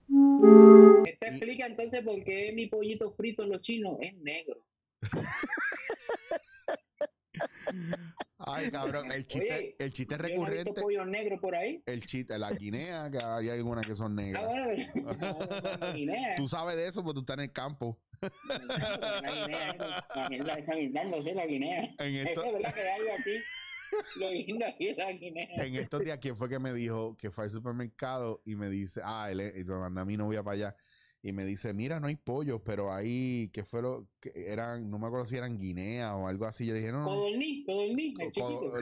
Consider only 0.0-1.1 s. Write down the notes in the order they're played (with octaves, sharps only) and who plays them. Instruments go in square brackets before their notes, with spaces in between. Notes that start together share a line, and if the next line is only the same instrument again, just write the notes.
[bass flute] C#4
[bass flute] A3 [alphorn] G4 [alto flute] G#4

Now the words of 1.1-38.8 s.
Esto explica entonces por qué mi pollito frito en los chinos es negro. ay, cabrón, el chiste, Oye, el chiste Yo no recurrente, pollos negros por ahí. el chiste, la guinea, que hay algunas que son Ah, negras. bueno, pero- no, Guinea. Tú sabes de eso porque tú estás en el campo. La guinea, la está guindándose la guinea. En esto- Es verdad que hay aquí. Lo lindo aquí es la guinea. En estos días, ¿quién fue que me dijo que fue al supermercado y me dice, ah, él y me manda a mi novia para allá y me dice, mira, no hay pollos, pero ahí, ¿qué fue lo que eran? No me acuerdo si eran guinea o algo así. Yo dije, no, no, Codorní, codorní, el co- chiquito.